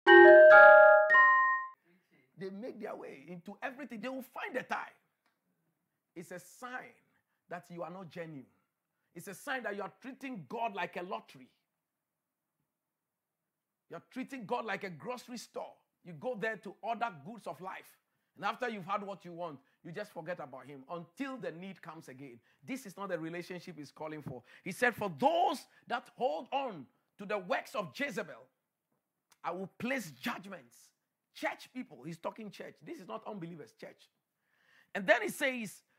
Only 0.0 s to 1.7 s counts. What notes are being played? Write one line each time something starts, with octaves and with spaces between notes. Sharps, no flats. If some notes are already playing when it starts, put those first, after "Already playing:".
F4 G4 G#5 G6 A#6 F#7
D#5 G6
D5 D#5 G#5 D#6 F6 G#6
C6 A#6